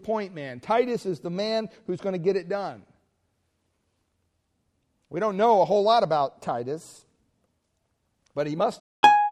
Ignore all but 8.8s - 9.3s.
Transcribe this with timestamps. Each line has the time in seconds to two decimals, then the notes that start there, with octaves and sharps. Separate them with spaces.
9.04 G#5